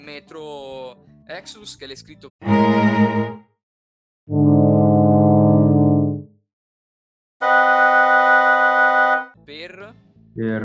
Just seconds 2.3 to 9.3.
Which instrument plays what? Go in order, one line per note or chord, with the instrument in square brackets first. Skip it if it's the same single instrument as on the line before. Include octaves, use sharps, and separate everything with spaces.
[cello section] A2 G#3 A#4
[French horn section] G#2 D3
[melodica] C4 B4 D#5 F#5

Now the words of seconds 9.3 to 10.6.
per... per